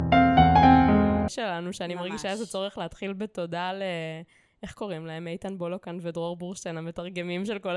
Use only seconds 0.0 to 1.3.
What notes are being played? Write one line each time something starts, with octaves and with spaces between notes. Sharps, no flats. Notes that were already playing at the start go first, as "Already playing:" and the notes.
Already playing: E2 B2 C4
C4 F5
E2 F#5
G#5
C4 G5
G#3